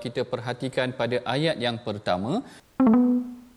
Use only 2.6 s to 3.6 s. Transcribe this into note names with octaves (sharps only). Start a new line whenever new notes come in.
C4
A3
B3